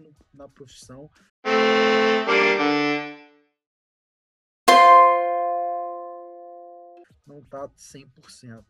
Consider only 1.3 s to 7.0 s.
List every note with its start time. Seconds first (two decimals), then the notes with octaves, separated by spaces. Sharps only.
1.47 A3 C4
2.28 G3 A#3 D4
2.58 D3
4.68 F4 C5 C6